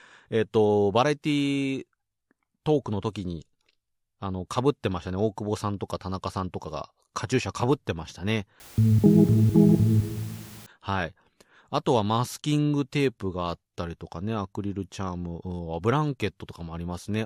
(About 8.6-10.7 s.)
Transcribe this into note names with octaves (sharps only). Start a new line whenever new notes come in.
A2
E3 G#3
A2
E3 G#3
A2